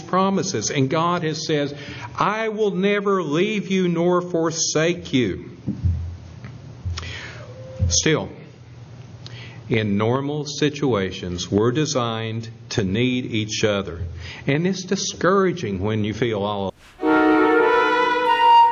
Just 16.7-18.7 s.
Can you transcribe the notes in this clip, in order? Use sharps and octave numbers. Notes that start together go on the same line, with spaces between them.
D#4 F#4 A4 A#4
B4
A#5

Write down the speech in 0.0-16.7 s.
promises. And God has says, I will never leave you nor forsake you. Still, in normal situations, we're designed to need each other. And it's discouraging when you feel all